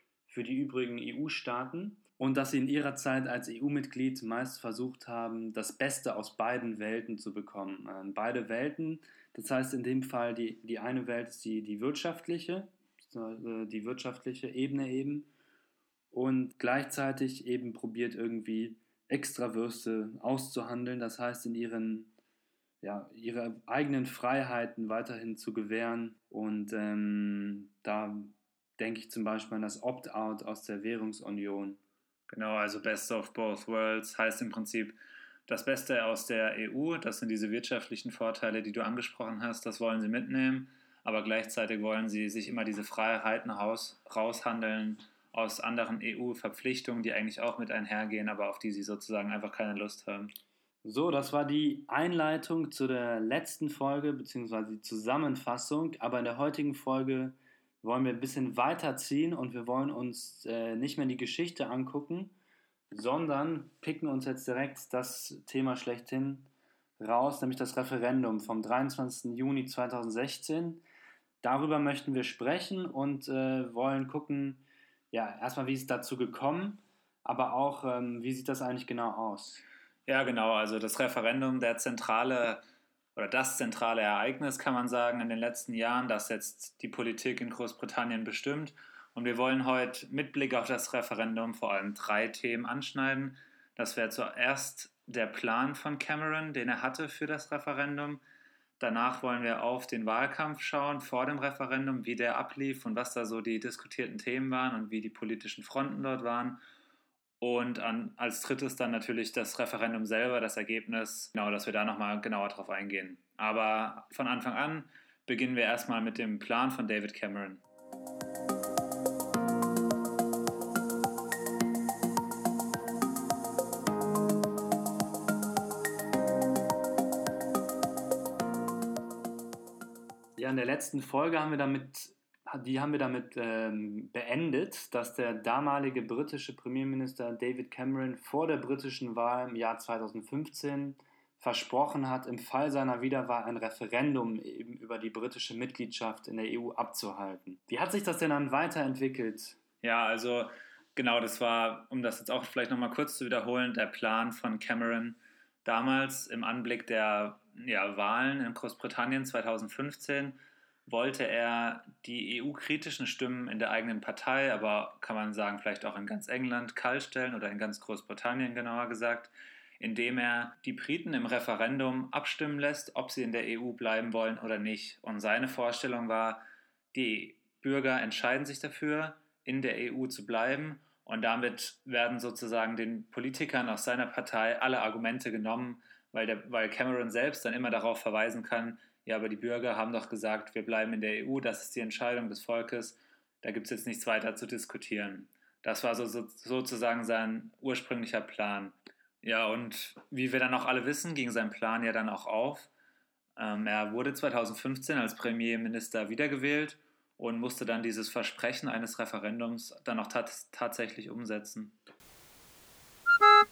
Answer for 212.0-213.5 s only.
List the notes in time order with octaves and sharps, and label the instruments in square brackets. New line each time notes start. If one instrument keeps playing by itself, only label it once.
[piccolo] F6
[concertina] G#4 [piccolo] E6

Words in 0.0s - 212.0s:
für die übrigen EU-Staaten und dass sie in ihrer Zeit als EU-Mitglied meist versucht haben, das Beste aus beiden Welten zu bekommen. Ähm, beide Welten, das heißt in dem Fall, die, die eine Welt ist die, die wirtschaftliche, äh, die wirtschaftliche Ebene eben und gleichzeitig eben probiert irgendwie Extrawürste auszuhandeln, das heißt in ihren ja, ihre eigenen Freiheiten weiterhin zu gewähren. Und ähm, da denke ich zum Beispiel an das Opt-out aus der Währungsunion. Genau, also Best of Both Worlds heißt im Prinzip das Beste aus der EU. Das sind diese wirtschaftlichen Vorteile, die du angesprochen hast. Das wollen sie mitnehmen. Aber gleichzeitig wollen sie sich immer diese Freiheiten raus, raushandeln aus anderen EU-Verpflichtungen, die eigentlich auch mit einhergehen, aber auf die sie sozusagen einfach keine Lust haben. So, das war die Einleitung zu der letzten Folge, beziehungsweise die Zusammenfassung. Aber in der heutigen Folge wollen wir ein bisschen weiterziehen und wir wollen uns äh, nicht mehr die Geschichte angucken, sondern picken uns jetzt direkt das Thema schlechthin raus, nämlich das Referendum vom 23. Juni 2016. Darüber möchten wir sprechen und äh, wollen gucken, ja, erstmal, wie es dazu gekommen, aber auch, ähm, wie sieht das eigentlich genau aus? Ja, genau. Also das Referendum, der zentrale oder das zentrale Ereignis, kann man sagen, in den letzten Jahren, das jetzt die Politik in Großbritannien bestimmt. Und wir wollen heute mit Blick auf das Referendum vor allem drei Themen anschneiden. Das wäre zuerst der Plan von Cameron, den er hatte für das Referendum. Danach wollen wir auf den Wahlkampf schauen vor dem Referendum, wie der ablief und was da so die diskutierten Themen waren und wie die politischen Fronten dort waren. Und an, als drittes dann natürlich das Referendum selber, das Ergebnis, genau, dass wir da nochmal genauer drauf eingehen. Aber von Anfang an beginnen wir erstmal mit dem Plan von David Cameron. Ja, in der letzten Folge haben wir damit die haben wir damit ähm, beendet, dass der damalige britische Premierminister David Cameron vor der britischen Wahl im Jahr 2015 versprochen hat, im Fall seiner Wiederwahl ein Referendum eben über die britische Mitgliedschaft in der EU abzuhalten. Wie hat sich das denn dann weiterentwickelt? Ja, also genau, das war, um das jetzt auch vielleicht nochmal kurz zu wiederholen, der Plan von Cameron damals im Anblick der ja, Wahlen in Großbritannien 2015 wollte er die EU-kritischen Stimmen in der eigenen Partei, aber kann man sagen, vielleicht auch in ganz England kaltstellen oder in ganz Großbritannien genauer gesagt, indem er die Briten im Referendum abstimmen lässt, ob sie in der EU bleiben wollen oder nicht. Und seine Vorstellung war, die Bürger entscheiden sich dafür, in der EU zu bleiben und damit werden sozusagen den Politikern aus seiner Partei alle Argumente genommen, weil, der, weil Cameron selbst dann immer darauf verweisen kann, ja, aber die Bürger haben doch gesagt, wir bleiben in der EU, das ist die Entscheidung des Volkes, da gibt es jetzt nichts weiter zu diskutieren. Das war so, so, sozusagen sein ursprünglicher Plan. Ja, und wie wir dann auch alle wissen, ging sein Plan ja dann auch auf. Ähm, er wurde 2015 als Premierminister wiedergewählt und musste dann dieses Versprechen eines Referendums dann auch tatsächlich umsetzen.